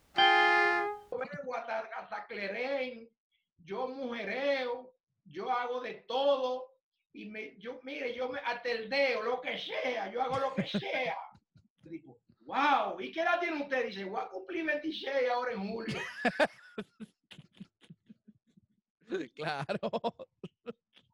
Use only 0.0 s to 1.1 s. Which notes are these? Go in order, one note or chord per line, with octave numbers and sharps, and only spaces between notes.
F4 G#4 G5